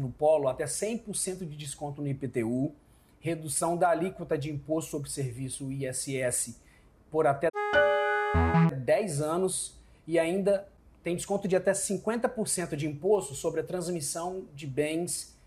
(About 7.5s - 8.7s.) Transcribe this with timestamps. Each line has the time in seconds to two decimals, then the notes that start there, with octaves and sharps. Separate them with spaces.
7.55 G#4
7.73 D5 F#6
8.34 E2
8.54 E3